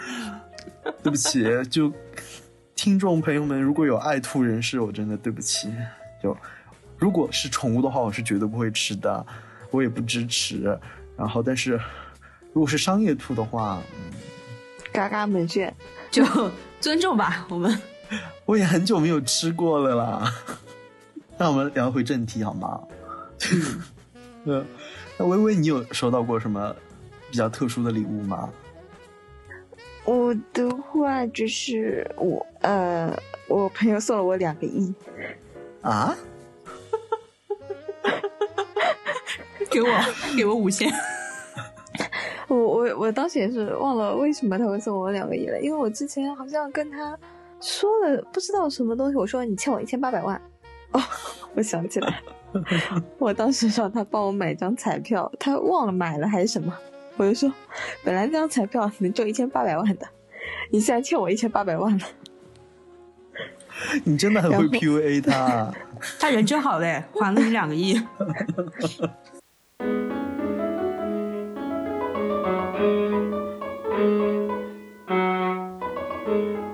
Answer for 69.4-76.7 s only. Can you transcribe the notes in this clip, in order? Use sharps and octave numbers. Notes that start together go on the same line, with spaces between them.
G#3 B3
C#4
G#3 D4
E4
F#4
G#3 E4
C#4
E4
G#4
B4
G#3 C#5
D5
F#3 C#5
C#5
G#3 D5
B4
D5
C#5
A4
G#3 B4
C#5
B4
F#3
B4
C#5
C#5
G#3 A4
G#4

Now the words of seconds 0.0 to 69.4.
对不起，就听众朋友们，如果有爱兔人士，我真的对不起。就如果是宠物的话，我是绝对不会吃的，我也不支持。然后，但是如果是商业兔的话，嗯，嘎嘎门炫。就尊重吧，我们。我也很久没有吃过了啦。那我们聊回正题好吗？嗯，那微微，你有收到过什么比较特殊的礼物吗？我的话就是我呃，我朋友送了我两个亿。啊？给我给我五千。我我我当时也是忘了为什么他会送我两个亿了，因为我之前好像跟他说了不知道什么东西，我说你欠我一千八百万。哦，我想起来，我当时让他帮我买张彩票，他忘了买了还是什么，我就说本来那张彩票能中一千八百万的，你现在欠我一千八百万了。你真的很会 PUA 他，他人真好嘞，还了你两个亿。